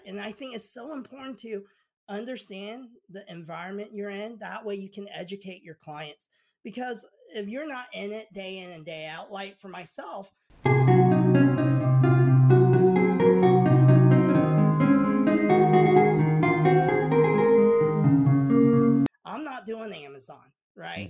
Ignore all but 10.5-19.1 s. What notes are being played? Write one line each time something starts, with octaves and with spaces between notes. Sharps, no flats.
C3 G#4
F#3 F#4
C3 D#4
C4 C#4
C3 D#4
C3
C3 F4
C3
F#3 F#4
F#3 F#4
C4 G#4
F#3 A#4
C3 F#4
C3 D#4
F#3 D#4
C4 D#4
C#4
D#3 D#4
G#3
C4 C#4
G#3
G#3 D#4
D#3 F#4
G#3 F#4
F#4
D#3 G#4
D#3
D#3 F4
C4 F#4
D#3 G#4
C4 A#4
G#4
G#3 A#4
G#3
D#3
C#3
C#3
A#3
C#3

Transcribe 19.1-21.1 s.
I'm not doing Amazon, right?